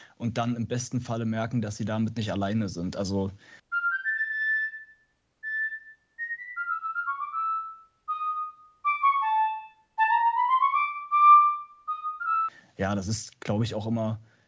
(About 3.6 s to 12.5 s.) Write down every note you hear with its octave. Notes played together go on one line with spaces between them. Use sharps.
F6
G6
A6
A6
A6
A6
A#6
B6
F6
E6
E6
F6
C#6
D6
E6
D#6
D6
C#6
A5
A5
A#5
A#5
B5
C6
C#6
D6
D6
D#6
F6
E6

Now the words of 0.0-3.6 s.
und dann im besten Falle merken, dass sie damit nicht alleine sind. Also